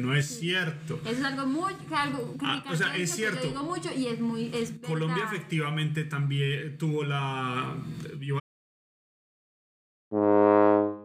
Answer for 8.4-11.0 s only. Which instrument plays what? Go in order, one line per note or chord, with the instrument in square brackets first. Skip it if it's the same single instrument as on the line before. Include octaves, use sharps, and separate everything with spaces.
[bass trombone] G#2